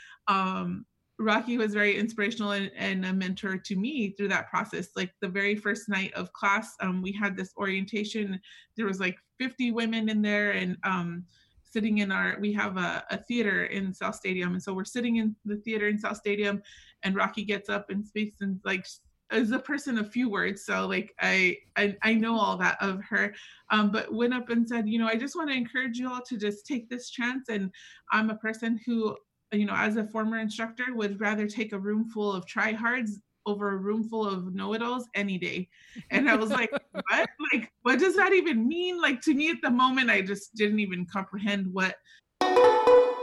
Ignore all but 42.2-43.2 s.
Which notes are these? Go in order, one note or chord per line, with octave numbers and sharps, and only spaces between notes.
F#4
B4
A4
B4